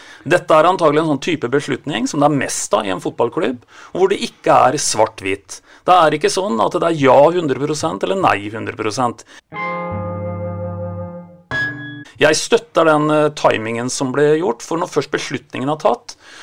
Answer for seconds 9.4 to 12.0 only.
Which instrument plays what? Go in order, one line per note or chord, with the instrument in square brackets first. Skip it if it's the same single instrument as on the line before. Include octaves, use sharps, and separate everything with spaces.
[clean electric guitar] D#3 G#4 C6 [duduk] F3
[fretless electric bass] G2 G#3
[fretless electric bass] B2 D3 [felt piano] G#6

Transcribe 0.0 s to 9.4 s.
Dette er antagelig en sånn type beslutning som det er mest av i en fotballklubb, hvor det ikke er svart-hvitt. Det er ikke sånn at det er ja 100% eller nei 100%